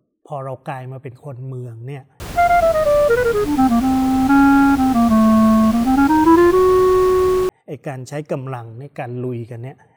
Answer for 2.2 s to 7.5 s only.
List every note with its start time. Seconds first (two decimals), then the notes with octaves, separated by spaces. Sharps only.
2.37 F5
2.49 F5
2.62 E5
2.74 D#5
2.86 D5
3.10 A#4
3.17 B4
3.25 A#4
3.34 G#4
3.46 D4
3.57 C4
3.69 A#3
3.81 C4
4.29 C#4
4.78 C4
4.94 A#3
5.10 A3
5.73 A#3
5.85 C4
5.97 C#4
6.09 D#4
6.26 E4
6.37 F4
6.53 F#4